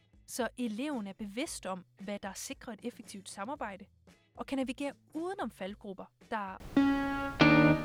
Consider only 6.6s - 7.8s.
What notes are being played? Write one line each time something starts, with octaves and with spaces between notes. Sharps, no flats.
C#4
D#2 D4 D#4